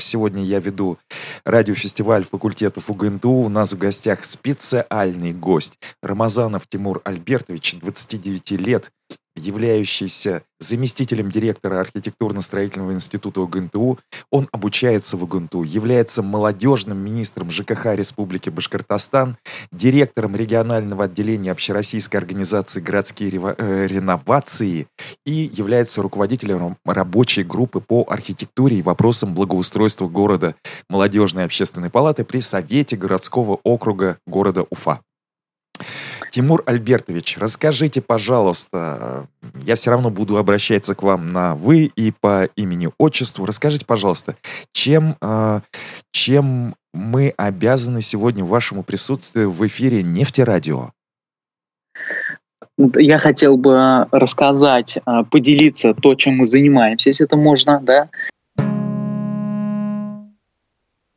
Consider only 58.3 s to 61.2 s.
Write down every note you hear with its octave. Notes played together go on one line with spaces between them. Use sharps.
C#3 F3 F#3 G#3